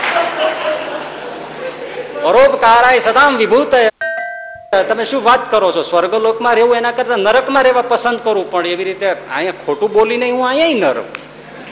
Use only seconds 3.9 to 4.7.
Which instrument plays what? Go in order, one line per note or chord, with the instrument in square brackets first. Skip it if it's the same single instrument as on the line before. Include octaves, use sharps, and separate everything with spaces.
[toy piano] E5 [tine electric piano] G6
[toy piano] F5